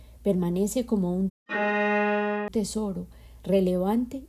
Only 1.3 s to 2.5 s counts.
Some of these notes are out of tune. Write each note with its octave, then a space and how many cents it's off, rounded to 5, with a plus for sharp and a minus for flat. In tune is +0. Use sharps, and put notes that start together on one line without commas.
G#3 +0 D#5 -15